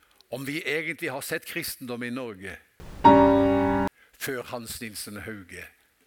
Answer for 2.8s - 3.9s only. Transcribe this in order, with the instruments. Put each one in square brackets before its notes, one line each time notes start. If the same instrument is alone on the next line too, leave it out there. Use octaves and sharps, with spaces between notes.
[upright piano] G2 G3 C#4 A#5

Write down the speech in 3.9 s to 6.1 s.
før Hans Nilsen Hauge,